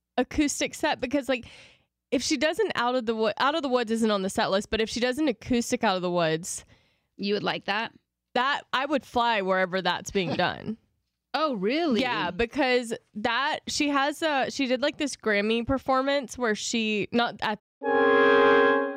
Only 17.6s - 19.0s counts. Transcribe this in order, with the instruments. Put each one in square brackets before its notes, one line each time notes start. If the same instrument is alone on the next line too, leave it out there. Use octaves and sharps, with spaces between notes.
[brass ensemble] C4 C#4 G#4 A#4 C5 G#5